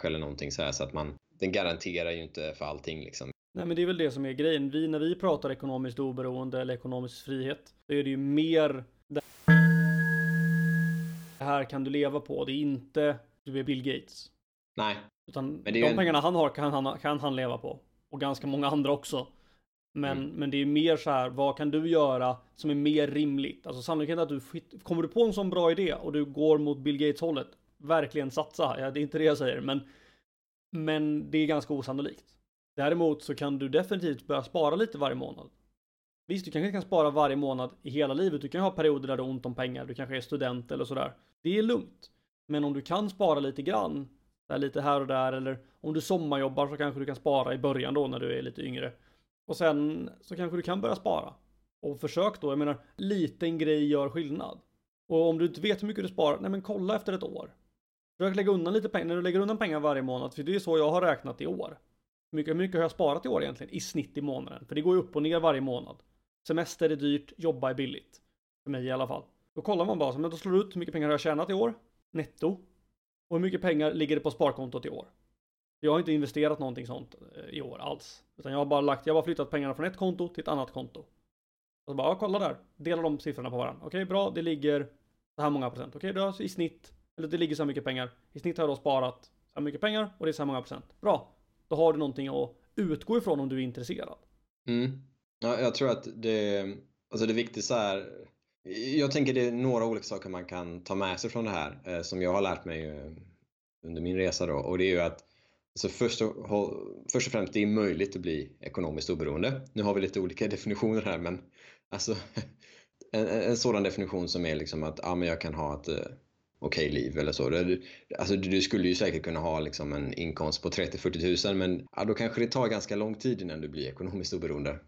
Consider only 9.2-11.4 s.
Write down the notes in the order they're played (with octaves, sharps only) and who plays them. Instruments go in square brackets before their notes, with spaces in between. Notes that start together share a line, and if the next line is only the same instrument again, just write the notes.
[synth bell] E3 G#6